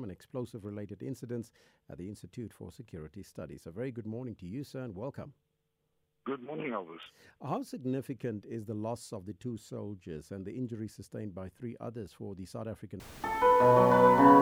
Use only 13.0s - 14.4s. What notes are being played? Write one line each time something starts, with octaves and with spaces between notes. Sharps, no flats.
A4
B4
B2
F#3
B4
C#3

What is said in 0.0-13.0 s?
and explosive related incidents at the Institute for Security Studies. A very good morning to you, sir, and welcome. Good morning, Elvis. How significant is the loss of the two soldiers and the injuries sustained by three others for the South African